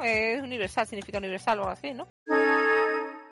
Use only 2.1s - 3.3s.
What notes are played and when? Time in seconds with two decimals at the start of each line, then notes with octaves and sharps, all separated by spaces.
2.28 C#4 D#4 A4 G#6